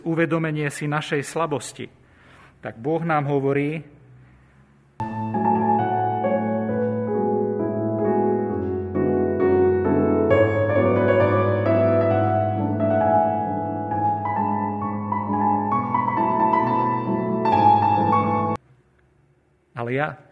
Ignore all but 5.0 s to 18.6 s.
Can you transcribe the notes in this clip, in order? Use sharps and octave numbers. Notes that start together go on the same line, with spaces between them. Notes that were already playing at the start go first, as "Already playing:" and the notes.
Already playing: A2 A5
F#3 A3 G#5
A5
G#5
A2 F#5
F#3 A3 C#5
A2 B4
G#4
G#3 B3 F#4
A2 E4
G#4
G#3 B3 F#4
F#2 F#4
D3 G#3 B3 E4 F#4
F#2 F#4
D3 G#3 B3 E4 A4
G#2 C#5
D5
F#3 B3 E4 C#5
B4
C#5
G#2 D5
F#3 B3 E4 E5
E5
G#2 F#5
E3 A3 D4
E5
F#5
G#2 G#5
E3 A3 D4
G#2 G#5
B5
G#3 D4 A5
G#2 C#6
B5
G#3 D4
G#5
A5
B2 C#6
B5
B5
F#3 A3 E4 A5
A5
B5
B2 A5
F#3 A3 E4
A5
G#2 G#5
A5
E3 A3 E4
C#6